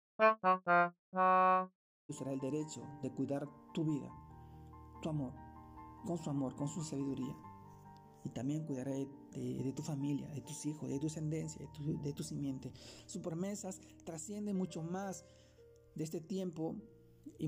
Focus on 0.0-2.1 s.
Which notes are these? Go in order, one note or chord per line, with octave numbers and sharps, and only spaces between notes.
A3
F#3
F3
F#3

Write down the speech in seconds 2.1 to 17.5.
usará el derecho de cuidar tu vida, tu amor, con su amor, con su sabiduría. Y también cuidará de, tu familia, de tus hijos, de tu descendencia, de tu, de tu simiente. Sus promesas trascienden mucho más de este tiempo y